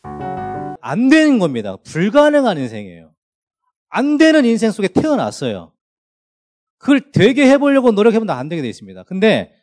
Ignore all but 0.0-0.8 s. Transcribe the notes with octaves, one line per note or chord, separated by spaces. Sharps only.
D2 F#4
C#3 F#3 F#4
G#1 F#4
D3 G3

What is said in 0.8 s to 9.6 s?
안 되는 겁니다. 불가능한 인생이에요. 안 되는 인생 속에 태어났어요. 그걸 되게 해보려고 노력해보면 안 되게 되어 있습니다. 근데